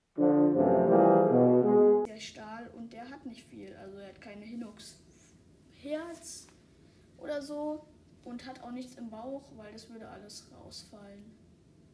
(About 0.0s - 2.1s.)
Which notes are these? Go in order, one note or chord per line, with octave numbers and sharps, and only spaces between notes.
D3 F3
F#2 A2 C3 E3 F3
E3 F3 G3 A#3 G#4 C5
B2
G#3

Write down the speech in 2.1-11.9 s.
ja Stahl und der hat nicht viel. Also er hat keine Hinox-Herz oder so und hat auch nichts im Bauch, weil das würde alles rausfallen.